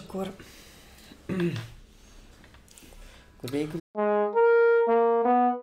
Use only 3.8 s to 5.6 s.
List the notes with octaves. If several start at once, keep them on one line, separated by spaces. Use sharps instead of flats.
G#3
A#4
A#3
B3